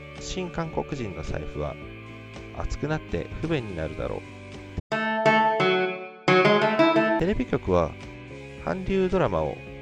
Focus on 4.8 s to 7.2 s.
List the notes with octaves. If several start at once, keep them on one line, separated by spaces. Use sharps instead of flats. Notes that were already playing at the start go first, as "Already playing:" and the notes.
A3
A3
F#3
F#3
G#3
A3
E4
A3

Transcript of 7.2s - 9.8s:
テレビ局は韓流ドラマを